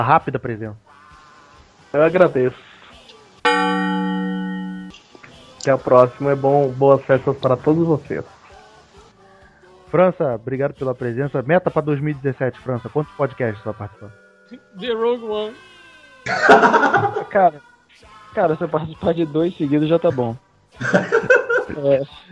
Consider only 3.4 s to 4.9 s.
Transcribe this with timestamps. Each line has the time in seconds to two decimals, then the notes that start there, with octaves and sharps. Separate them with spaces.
3.45 F#3 D4 F#6 A#6 F#7 G7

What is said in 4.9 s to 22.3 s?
Até a próxima. É bom, boas festas para todos vocês. França, obrigado pela presença. Meta pra 2017, França. Quantos podcasts você vai participar? The Rogue One. Cara, cara, se eu participar de dois seguidos já tá bom. É,